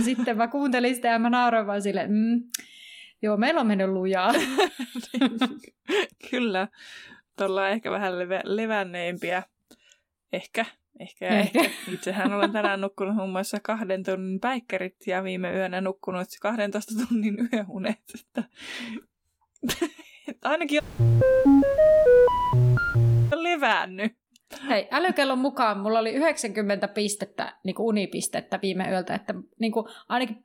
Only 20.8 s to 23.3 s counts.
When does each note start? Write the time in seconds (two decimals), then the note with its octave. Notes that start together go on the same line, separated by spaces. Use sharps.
20.99 A#2
21.21 C5
21.45 C#4
21.62 C#5
21.78 D#5
22.06 B4
22.28 B5
22.53 B2
22.77 F6
22.95 A#2